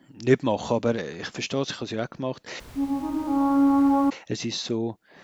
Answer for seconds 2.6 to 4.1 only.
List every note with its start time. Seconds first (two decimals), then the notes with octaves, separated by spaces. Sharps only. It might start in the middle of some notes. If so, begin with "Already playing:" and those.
2.75 C#4
2.88 C#4
3.01 D#4
3.14 D#4
3.27 C#4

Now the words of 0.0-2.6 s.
nicht machen, aber ich verstehe es, ich habe es ja auch gemacht.